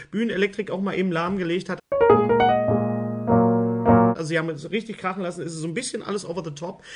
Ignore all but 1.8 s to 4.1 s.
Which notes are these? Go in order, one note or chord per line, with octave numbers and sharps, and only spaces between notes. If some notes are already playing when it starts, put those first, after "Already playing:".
C#5
A#4
A#2 G#3 G#4
A#4
F#5
D#5
A#2 G#3
A#2 F#3 A#3
A#2 F#3 A#3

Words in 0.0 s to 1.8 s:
Bühnenelektrik auch mal eben lahmgelegt hat.